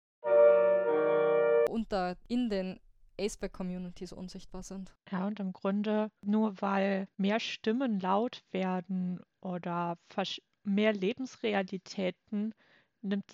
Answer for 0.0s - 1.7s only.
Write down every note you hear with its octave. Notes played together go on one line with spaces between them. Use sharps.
A#2 F#3 A#4 D5
G#2 D#3 F#3 A#4 D5